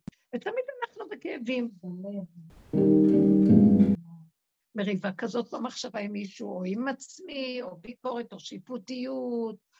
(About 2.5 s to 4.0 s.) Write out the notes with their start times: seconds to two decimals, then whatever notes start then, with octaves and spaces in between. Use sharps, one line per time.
2.73 D#3 G3 C#4 G4
3.11 D#3 G3 C#4 G4
3.49 G2 F3 G#3 C4 F4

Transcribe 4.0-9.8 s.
מריבה כזאת במחשבה עם מישהו, או עם עצמי, או ביקורת, או שיפוטיות,